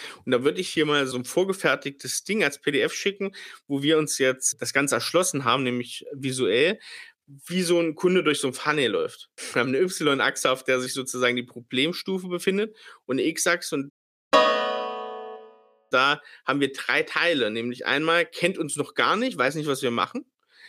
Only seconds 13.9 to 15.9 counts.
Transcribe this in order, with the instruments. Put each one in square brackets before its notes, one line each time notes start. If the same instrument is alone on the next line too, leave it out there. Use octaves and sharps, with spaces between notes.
[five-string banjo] A3 B3 C#5 D#5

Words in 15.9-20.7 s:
da haben wir drei Teile, nämlich einmal kennt uns noch gar nicht, weiß nicht, was wir machen.